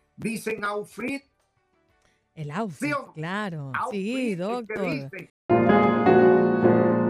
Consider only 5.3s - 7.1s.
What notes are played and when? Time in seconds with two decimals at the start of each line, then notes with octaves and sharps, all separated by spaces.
5.50 A#2 F3 G#3 F4
5.69 G#3 G#4
6.06 A#2 F3 G#3 F#4
6.62 A#2 F3 G#3